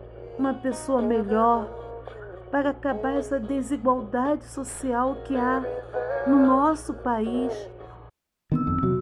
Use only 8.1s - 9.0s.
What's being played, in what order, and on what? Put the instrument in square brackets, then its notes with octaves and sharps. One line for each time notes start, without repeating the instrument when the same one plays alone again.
[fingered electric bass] D#3 B3 [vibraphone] C4 E6
[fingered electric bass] G1 F2
[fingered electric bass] C3 F#3 [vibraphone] F#4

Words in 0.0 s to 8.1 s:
uma pessoa melhor, para acabar essa desigualdade social que há no nosso país,